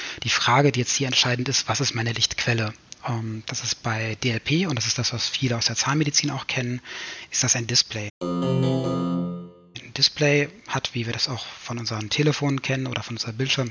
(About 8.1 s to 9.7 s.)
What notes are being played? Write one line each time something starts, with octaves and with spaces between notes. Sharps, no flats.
F2
C3
E3
F2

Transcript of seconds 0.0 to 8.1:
Die Frage, die jetzt hier entscheidend ist, was ist meine Lichtquelle? Ähm, das ist bei DLP und das ist das, was viele aus der Zahnmedizin auch kennen, ist das ein Display.